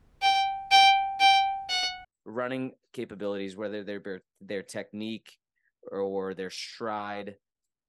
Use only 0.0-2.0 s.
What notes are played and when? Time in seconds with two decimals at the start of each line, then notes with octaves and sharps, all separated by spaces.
0.22 G5
0.71 G5
1.20 G5
1.70 F#5